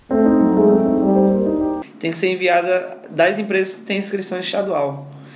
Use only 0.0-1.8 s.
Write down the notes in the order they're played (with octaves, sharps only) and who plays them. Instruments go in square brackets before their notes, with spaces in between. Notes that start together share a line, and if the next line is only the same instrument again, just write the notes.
[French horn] A3 [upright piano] C4
[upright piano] D#4
F#3
[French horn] G#3 [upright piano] A3
[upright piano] C4
D#4
[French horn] G3 [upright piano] G4
[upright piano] C5
A#3
D#4
G4